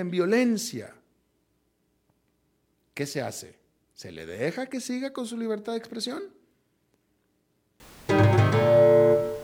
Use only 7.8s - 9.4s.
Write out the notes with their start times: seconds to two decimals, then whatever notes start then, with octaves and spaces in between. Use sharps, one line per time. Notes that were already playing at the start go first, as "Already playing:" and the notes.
8.09 D#3 G3
8.18 A#2
8.23 C3
8.33 F#3
8.38 C3 D#3
8.52 A#2 D3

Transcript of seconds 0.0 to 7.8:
en violencia? ¿Qué se hace? ¿Se le deja que siga con su libertad de expresión?